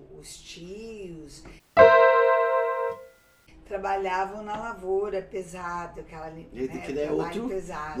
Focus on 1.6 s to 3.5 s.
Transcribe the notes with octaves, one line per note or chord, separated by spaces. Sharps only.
A#4 C5 E5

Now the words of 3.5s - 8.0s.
trabalhavam na lavoura pesado, aquela né, que é outro- pesado.